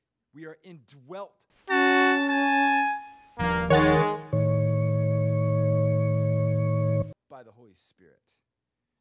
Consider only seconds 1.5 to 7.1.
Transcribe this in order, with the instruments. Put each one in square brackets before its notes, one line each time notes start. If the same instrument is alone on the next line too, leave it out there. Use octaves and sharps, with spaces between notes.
[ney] C#4 [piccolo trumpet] F#4 [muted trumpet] A5
[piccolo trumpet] G#5 [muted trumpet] A5
[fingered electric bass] D#1 F3 [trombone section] G2 A#3
[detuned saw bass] D#3 [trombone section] G#3 [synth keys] C#5 F#5 A6
[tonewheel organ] A2 D#3 C#5